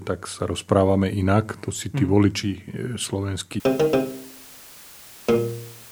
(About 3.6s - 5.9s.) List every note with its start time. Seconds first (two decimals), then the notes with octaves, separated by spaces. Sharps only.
3.65 C3
3.80 D#3
3.93 C3
5.29 A#2